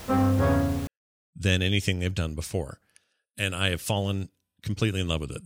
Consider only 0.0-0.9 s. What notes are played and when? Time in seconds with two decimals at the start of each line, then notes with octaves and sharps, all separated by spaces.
0.08 G2 C4
0.38 E2 C#3 C#4